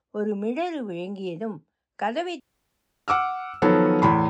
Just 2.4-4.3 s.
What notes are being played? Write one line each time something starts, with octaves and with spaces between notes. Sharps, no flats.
F#5 D6 E6 F6
D#3 F3 F#3 B3 A4 C#5
E2 A2 B5 C6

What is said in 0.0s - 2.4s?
ஒரு மிடறு விழுங்கியதும் கதவை